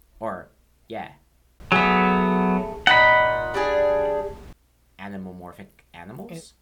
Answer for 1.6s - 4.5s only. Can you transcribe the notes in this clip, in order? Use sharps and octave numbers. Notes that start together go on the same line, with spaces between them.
F#3 A3 B3 G#4
A#2 D#4 D#5 F#5 B5
G3 D4 G#4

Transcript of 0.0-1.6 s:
or yeah,